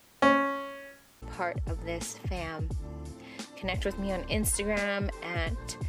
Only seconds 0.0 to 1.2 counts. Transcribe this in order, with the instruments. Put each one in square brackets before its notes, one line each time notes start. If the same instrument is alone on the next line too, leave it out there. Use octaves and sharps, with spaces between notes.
[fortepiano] C#4